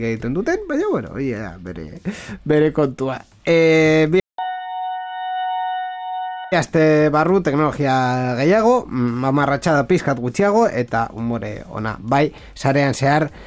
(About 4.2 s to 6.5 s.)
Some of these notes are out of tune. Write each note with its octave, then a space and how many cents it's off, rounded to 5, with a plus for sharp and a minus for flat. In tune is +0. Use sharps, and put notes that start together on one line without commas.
F#5 +0 A#5 -20